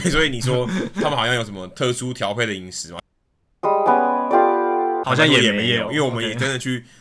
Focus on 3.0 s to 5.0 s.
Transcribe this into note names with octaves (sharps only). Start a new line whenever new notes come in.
G3 G#3 D#6
B3 C#4 D5 G#5
F4 G4 A4 D5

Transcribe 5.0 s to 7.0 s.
好像也没有，因为我们也真的去。